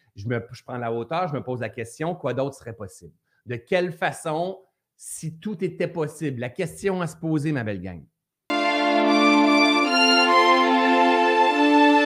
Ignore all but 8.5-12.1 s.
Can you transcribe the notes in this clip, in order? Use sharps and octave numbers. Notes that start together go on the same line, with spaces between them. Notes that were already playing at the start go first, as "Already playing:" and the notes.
Already playing: A3 D4 F4 F5
D6
D6
C4 F4 A4 F6
C6
A5
D4 A4